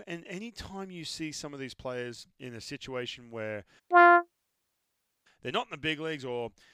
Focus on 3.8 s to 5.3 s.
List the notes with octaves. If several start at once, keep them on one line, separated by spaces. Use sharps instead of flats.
F4